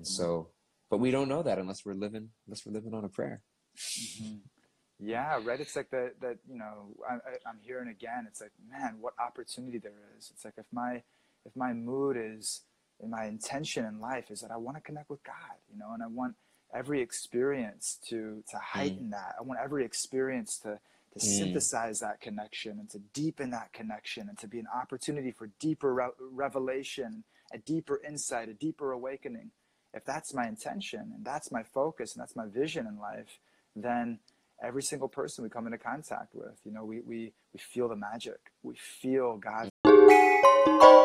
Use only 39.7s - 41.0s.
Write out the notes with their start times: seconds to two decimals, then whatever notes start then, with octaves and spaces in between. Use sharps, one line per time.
39.85 D#4 G4 G#4
40.08 F#5 G#5 B6 C#7 D#7
40.43 C#5 C6
40.66 D#4 C#5
40.80 C5 D5 D#5 G5 B5 C#6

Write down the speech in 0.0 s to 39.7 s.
And so, but we don't know that unless we're living, unless we're living on a prayer. Mm-hmm. Yeah, right. It's like that. That you know, I, I'm hearing again. It's like, man, what opportunity there is. It's like if my if my mood is and my intention in life is that I want to connect with God, you know, and I want every experience to to heighten mm. that. I want every experience to to mm. synthesize that connection and to deepen that connection and to be an opportunity for deeper re- revelation, a deeper insight, a deeper awakening. If that's my intention and that's my focus and that's my vision in life, then every single person we come into contact with you know we we, we feel the magic we feel god mm.